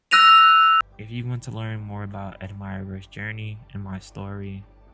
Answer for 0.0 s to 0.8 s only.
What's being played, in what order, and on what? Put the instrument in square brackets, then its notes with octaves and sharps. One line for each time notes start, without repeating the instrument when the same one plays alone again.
[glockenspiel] E6 F#6 A#6 D#7 F7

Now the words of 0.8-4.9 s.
if you want to learn more about AdmireWear's journey and my story,